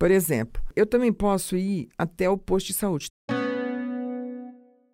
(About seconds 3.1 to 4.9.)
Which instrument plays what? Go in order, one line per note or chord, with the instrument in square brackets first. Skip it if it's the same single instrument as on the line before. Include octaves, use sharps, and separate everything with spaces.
[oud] B3 C#4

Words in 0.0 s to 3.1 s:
Por exemplo, eu também posso ir até o posto de saúde.